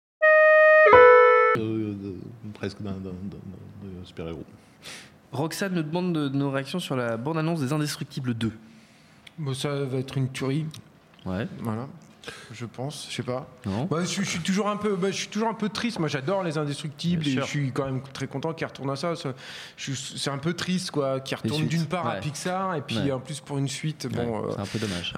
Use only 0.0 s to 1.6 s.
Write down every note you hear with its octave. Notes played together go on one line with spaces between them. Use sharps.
D#5
G#4
A4 B4